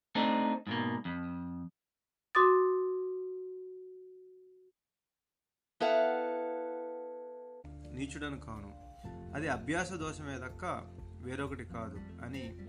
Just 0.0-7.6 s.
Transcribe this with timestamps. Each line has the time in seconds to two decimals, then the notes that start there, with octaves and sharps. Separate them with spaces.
0.15 A3 C4 D4 D#4
0.67 G#2 B2 A#3
1.05 F2
2.35 F#4 C6 D6 D#6 A6
5.80 B3 E4 A4 F5 F#5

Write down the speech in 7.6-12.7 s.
నీచుడను కాను. అది అభ్యాస దోషమే దక్క వేరొకటి కాదు అని